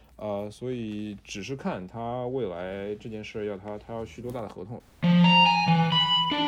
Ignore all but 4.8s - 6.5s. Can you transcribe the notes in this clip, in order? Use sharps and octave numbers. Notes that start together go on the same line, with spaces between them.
F3
A#5
G#5
E3
B5
D4